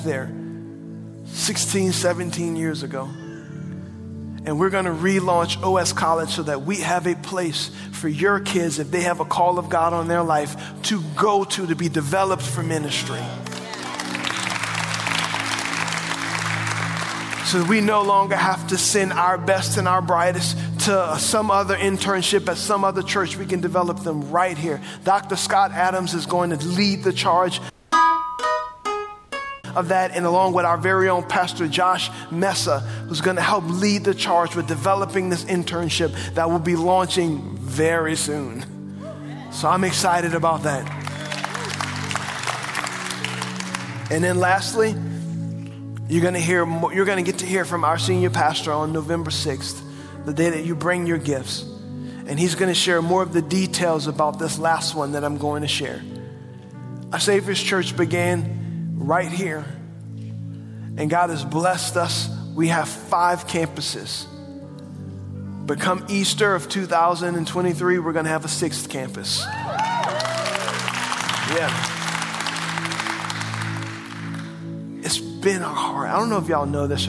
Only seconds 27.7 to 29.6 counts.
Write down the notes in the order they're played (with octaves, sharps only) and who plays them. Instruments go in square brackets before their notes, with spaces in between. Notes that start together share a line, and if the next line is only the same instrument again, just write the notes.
[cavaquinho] E4 B5 D#6
B4 D#5
G#4
C#5